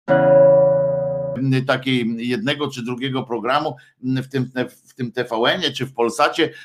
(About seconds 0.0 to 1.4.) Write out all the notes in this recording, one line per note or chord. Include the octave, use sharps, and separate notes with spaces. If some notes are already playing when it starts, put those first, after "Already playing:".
E2 C#3 E3 C#4 F#5 F#6